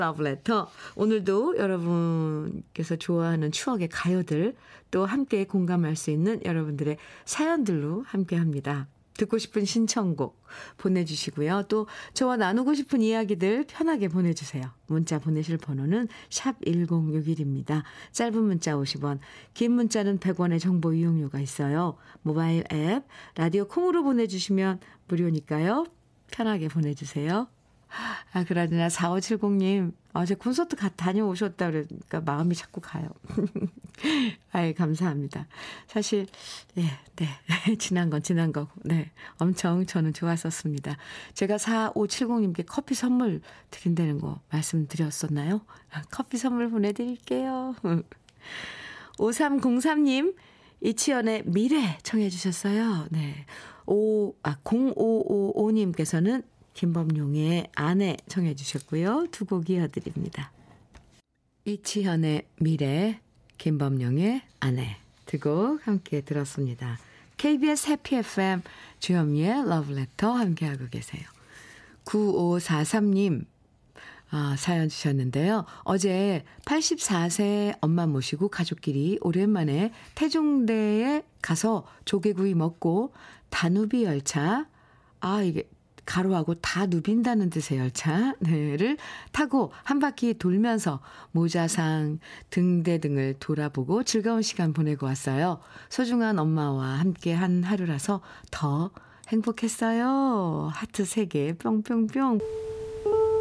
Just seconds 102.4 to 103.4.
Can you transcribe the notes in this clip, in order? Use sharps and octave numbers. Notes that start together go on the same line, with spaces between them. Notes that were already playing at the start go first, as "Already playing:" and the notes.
Already playing: A4
G#4
A4